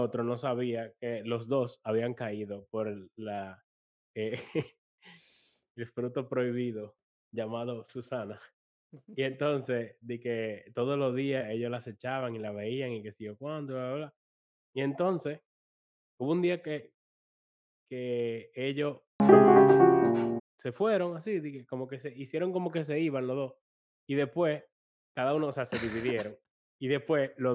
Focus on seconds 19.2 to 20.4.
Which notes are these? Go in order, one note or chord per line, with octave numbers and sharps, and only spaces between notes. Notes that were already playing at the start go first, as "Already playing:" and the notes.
Already playing: C#2
G4
C3 G#4
F#4
C#3 G4
G4
F3 F#4
A#2